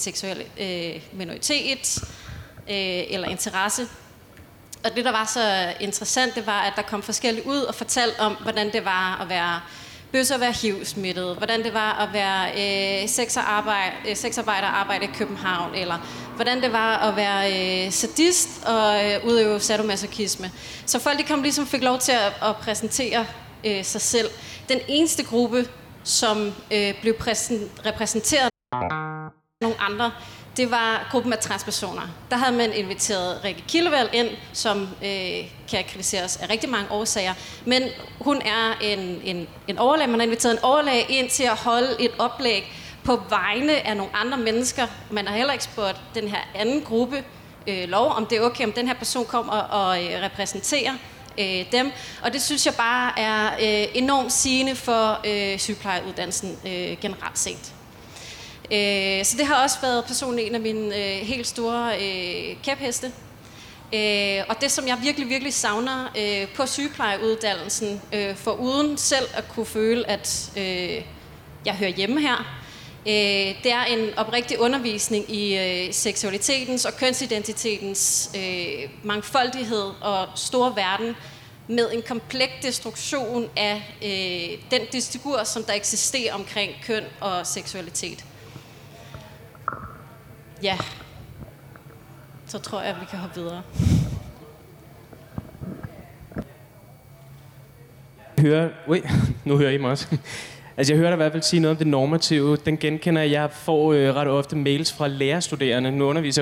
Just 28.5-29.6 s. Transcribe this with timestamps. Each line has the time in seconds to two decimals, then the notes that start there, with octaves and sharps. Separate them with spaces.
28.73 B2
28.81 F2
28.90 D#3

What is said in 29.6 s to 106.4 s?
nogle andre, det var gruppen af transpersoner. Der havde man inviteret Rikke Kildevald ind, som øh, kan kritiseres af rigtig mange årsager. Men hun er en, en, en overlæge. Man har inviteret en overlæge ind til at holde et oplæg på vegne af nogle andre mennesker. Man har heller ikke spurgt den her anden gruppe øh, lov, om det er okay, om den her person kommer og, og øh, repræsenterer øh, dem. Og det synes jeg bare er øh, enormt sigende for øh, sygeplejeuddannelsen øh, generelt set. Øh, så det har også været personligt en af mine øh, helt store øh, kæpheste. Øh, og det, som jeg virkelig, virkelig savner øh, på sygeplejeuddannelsen, øh, for uden selv at kunne føle, at øh, jeg hører hjemme her, øh, det er en oprigtig undervisning i øh, seksualitetens og kønsidentitetens øh, mangfoldighed og store verden, med en kompleks destruktion af øh, den diskur, som der eksisterer omkring køn og seksualitet. Ja, så tror jeg, at vi kan hoppe videre. Hører, ui, nu hører I mig også. Altså jeg hører dig i hvert fald sige noget om det normative. Den genkender jeg. Jeg får øh, ret ofte mails fra lærerstuderende. Nu underviser